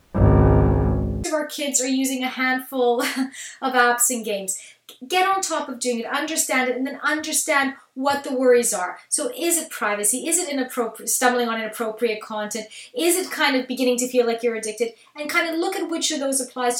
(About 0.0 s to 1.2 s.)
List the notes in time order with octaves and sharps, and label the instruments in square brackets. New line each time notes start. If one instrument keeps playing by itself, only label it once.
[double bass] G#1 C#2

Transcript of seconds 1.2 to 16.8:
of our kids are using a handful of apps and games get on top of doing it, understand it, and then understand what the worries are. So, is it privacy? Is it inappropriate, stumbling on inappropriate content? Is it kind of beginning to feel like you're addicted? And kind of look at which of those applies